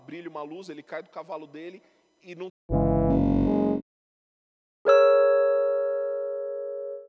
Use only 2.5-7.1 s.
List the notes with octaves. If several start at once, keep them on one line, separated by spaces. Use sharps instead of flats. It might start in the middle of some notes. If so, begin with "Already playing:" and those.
G1 C#3 E3 G#3
F#1
G#3
G#4 A#4 C#5 E6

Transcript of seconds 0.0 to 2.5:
brilha uma luz, ele cai do cavalo dele e não